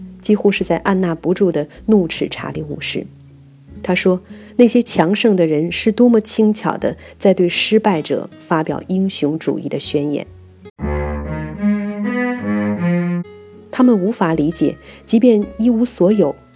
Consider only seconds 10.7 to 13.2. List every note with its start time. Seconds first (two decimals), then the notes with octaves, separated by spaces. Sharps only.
10.82 D2
11.26 D#3
11.57 G#3
12.05 B3
12.43 G#2
12.81 F3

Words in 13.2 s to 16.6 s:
他们无法理解，即便一无所有，